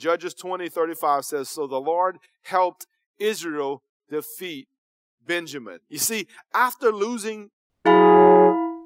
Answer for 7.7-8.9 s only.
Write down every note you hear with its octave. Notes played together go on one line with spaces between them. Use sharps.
F#3 E4 G#4 F5 B5